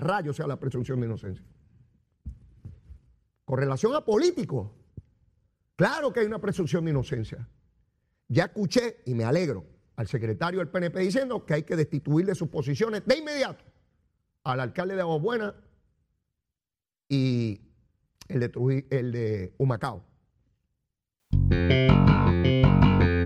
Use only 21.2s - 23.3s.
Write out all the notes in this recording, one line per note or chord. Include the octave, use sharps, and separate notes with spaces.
F#1
F2
C3
F#1
F#1
F2
C3
F#1
F#1
F2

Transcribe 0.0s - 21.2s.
rayo sea la presunción de inocencia. Con relación a políticos, claro que hay una presunción de inocencia. Ya escuché, y me alegro, al secretario del PNP diciendo que hay que destituir de sus posiciones de inmediato al alcalde de Aguabuena y el de, el de Humacao,